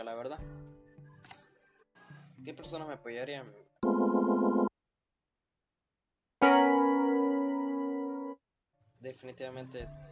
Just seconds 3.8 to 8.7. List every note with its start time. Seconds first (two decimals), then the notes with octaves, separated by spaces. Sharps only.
3.83 G#3 A3 B3 C4 F4
6.41 B3 C#4 A#4 B5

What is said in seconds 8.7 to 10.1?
definitivamente